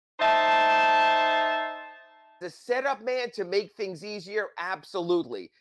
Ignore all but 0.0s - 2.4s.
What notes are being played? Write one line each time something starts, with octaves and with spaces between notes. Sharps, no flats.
D#4 C5 E5 A5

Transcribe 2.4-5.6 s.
a setup man to make things easier, absolutely.